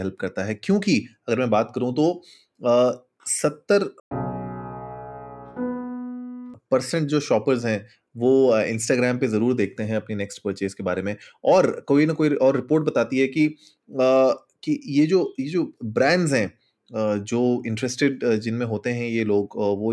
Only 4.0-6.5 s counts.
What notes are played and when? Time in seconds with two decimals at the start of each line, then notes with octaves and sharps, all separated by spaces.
4.11 B1 C#3
5.56 B3